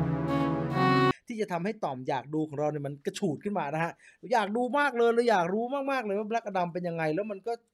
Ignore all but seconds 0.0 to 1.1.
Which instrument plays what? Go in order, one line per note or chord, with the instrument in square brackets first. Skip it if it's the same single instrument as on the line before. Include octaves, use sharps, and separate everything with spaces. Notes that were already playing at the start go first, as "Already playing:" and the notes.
Already playing: [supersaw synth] D#2 C#3 E3
[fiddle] C#4
[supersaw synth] C#3 F#3 C4 [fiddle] F#4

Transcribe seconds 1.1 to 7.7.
ที่จะทำให้ต่อมอยากดูของเราเนี่ยมันกระฉูดขึ้นมานะฮะ อยากดูมากเลยเราอยากรู้มากๆเลยว่า Black Adam เป็นยังไง แล้วมันก็